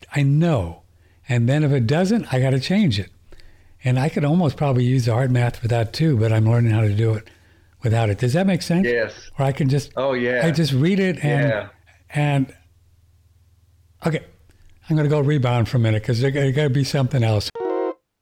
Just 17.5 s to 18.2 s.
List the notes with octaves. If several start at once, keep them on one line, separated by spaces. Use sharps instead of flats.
E4 F#4 A#4 C5